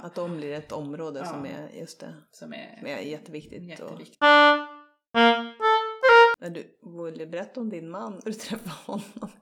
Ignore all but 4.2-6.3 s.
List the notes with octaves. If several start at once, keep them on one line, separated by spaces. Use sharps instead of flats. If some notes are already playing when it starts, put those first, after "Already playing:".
D4
A#3
A4
C5
A#4